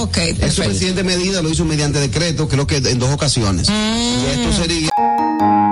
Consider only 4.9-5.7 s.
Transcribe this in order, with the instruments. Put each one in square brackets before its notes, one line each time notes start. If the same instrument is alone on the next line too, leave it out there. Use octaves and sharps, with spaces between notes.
[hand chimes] G#5
[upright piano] A#3 [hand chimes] A#5
[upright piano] D#4 [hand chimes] A#5
[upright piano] G#2 [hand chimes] G#5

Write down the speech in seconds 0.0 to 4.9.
Ok, Ese perfecto. presidente medida lo hizo mediante decreto, creo que en dos ocasiones. y esto sería.